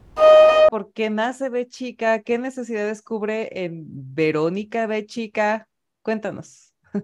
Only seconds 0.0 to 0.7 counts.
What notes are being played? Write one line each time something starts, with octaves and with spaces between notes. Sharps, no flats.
D#5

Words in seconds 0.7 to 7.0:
¿Por qué nace B Chica? ¿Qué necesidades cubre en Verónica B Chica? Cuéntanos.